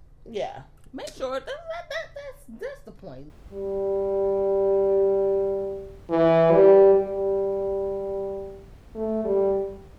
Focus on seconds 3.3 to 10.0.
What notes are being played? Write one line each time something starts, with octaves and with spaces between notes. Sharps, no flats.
G3
E3
G3
G3
A3
G3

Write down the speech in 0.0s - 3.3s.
Yeah, Make sure that, that, that that's that's the point.